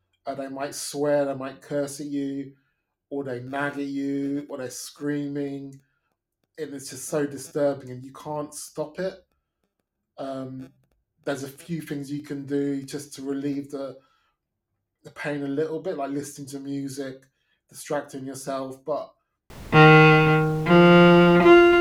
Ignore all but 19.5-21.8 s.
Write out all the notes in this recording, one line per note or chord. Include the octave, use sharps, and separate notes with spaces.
D#3
F3
F4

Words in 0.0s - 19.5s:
Uh, they might swear, they might curse at you or they nag at you, or they're screaming, and it's just so disturbing, and you can't stop it. Um, there's a few things you can do just to relieve the the pain a little bit, like listening to music, distracting yourself, but